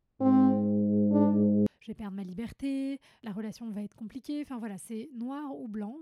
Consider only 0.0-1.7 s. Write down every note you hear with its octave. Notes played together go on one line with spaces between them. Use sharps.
G#2 C4
D4